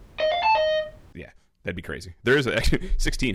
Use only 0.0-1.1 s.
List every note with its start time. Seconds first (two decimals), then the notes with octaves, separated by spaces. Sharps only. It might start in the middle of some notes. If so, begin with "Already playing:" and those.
0.20 D#5
0.32 F5
0.43 A5
0.55 D#5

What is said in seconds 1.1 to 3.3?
yeah, that'd be crazy. There is a sixteen